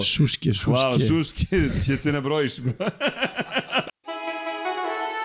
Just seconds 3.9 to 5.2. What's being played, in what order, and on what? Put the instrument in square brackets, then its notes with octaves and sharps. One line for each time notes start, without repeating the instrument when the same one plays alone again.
[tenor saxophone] E4 [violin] G#4
[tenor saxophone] E4
E4
F#4
F#4
[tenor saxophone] E4 [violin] A4